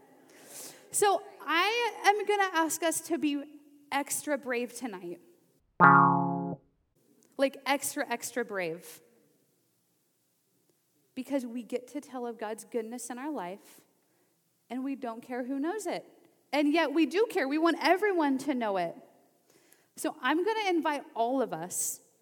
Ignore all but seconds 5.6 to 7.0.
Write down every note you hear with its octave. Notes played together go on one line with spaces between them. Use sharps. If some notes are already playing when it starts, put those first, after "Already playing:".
C#3 F3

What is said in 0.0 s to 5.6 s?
So I am going to ask us to be extra brave tonight.